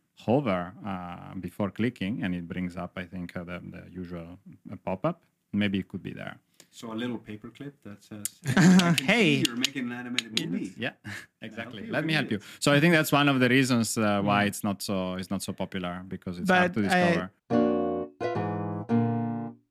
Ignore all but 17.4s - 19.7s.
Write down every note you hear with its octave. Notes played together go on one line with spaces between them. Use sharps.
F2 A#3 C#4 D4 F#4 F5
F4 B4 C5 E5 F5
G#2 E3 G#4
A#2 D3 A#3